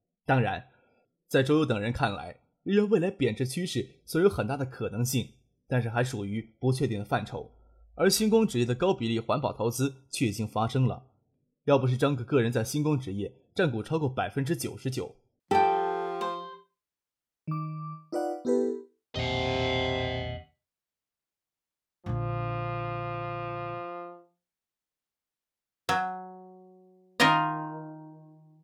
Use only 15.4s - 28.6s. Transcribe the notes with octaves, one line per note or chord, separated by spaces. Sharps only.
F3 G4 A4 G5
C5
D#3 D6
D#4 F4 B4 D5 F#5
B3 E4 G4 A4 B4
E1 A#1 D#2 C3 D#5 F#5
A#1 D3 F3
F#3
D#3 D#4 F4 A#4 D#5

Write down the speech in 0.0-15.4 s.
当然，在周游等人看来，日元未来贬值趋势虽有很大的可能性，但是还属于不确定的范畴。而星光纸业的高比例环保投资却已经发生了。要不是张克个人在星光纸业占股超过百分之九十九，